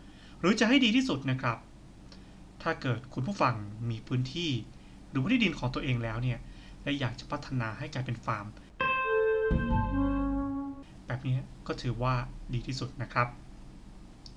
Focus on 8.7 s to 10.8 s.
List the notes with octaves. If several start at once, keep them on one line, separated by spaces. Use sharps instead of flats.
C5
A4
A#3
G1 A5
C#4